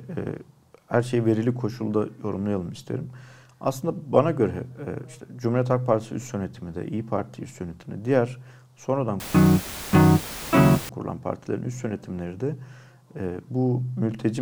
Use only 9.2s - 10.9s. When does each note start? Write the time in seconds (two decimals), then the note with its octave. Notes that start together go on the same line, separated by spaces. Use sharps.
9.34 F#2 D#3 F#3
9.93 F#2 D#3 F#3
10.53 D#2 C#3 F#3 C#4 E4